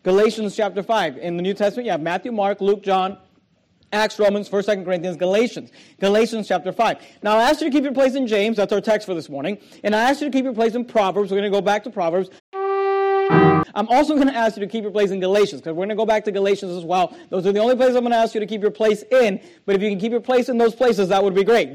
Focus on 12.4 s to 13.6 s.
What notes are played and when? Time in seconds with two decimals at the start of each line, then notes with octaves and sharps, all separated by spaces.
12.55 G4
13.30 F#2 D#3 E3 G4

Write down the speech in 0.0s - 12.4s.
Galatians chapter 5. In the New Testament, you have Matthew, Mark, Luke, John, Acts, Romans, 1st, 2nd Corinthians, Galatians. Galatians chapter 5. Now, I asked you to keep your place in James. That's our text for this morning. And I asked you to keep your place in Proverbs. We're going to go back to Proverbs.